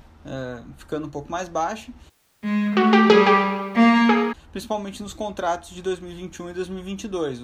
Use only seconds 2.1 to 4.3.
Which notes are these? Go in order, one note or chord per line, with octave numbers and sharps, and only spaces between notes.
G#3
A3 F#4
G4
G3 G#4
G4
A#3
G#4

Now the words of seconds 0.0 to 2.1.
é, ficando um pouco mais baixa,